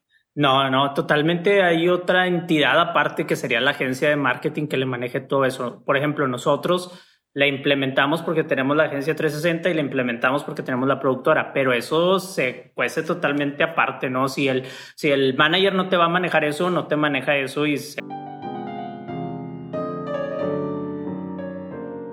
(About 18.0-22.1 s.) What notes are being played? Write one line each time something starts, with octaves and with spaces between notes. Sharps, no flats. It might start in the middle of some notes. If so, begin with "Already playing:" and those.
Already playing: D3 G3 B3 D4
G5
F#5
C3 F3 G#3 B3 G5
F#5
F5
F#5
E2 C3 F3 G#3 F5
F2 D3 F3 A3 C4 D#5
D5
C#5
D5
D#5
G2 D3 F#3 A3 C#4 D5
F#2 D#3 F#3
C#5
C#3 F#3 A#3 D4 C5